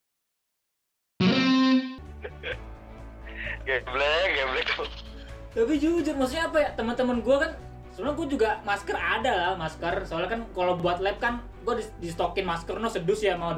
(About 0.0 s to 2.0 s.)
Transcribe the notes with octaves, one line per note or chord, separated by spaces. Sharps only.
F#3
A#3
C4